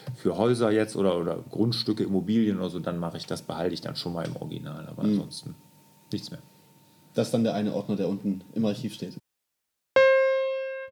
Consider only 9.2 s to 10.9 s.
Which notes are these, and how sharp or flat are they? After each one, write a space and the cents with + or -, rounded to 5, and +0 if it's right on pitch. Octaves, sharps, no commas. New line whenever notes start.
C5 +25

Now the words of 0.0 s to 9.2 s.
für Häuser jetzt oder, oder Grundstücke, Immobilien oder so, dann mache ich das, behalte ich dann schon mal im Original. Aber mhm. ansonsten nichts mehr. Das ist dann der eine Ordner, der unten im Archiv steht.